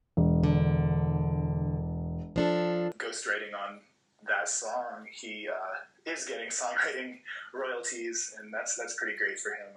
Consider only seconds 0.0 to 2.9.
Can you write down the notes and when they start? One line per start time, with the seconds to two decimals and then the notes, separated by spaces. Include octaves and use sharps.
0.17 E1
0.44 D3
2.36 F3 D4 A4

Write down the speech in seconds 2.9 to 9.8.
ghostwriting on that song, he uh, is getting songwriting royalties, and that's that's pretty great for him,